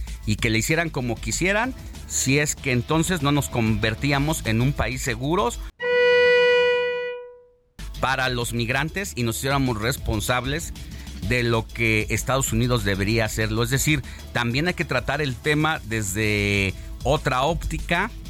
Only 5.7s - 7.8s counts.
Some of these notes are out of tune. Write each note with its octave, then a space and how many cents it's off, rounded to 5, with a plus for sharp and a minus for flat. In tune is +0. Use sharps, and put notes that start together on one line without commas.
B4 -15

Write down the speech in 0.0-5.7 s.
y que le hicieran como quisieran si es que entonces no nos convertíamos en un país seguro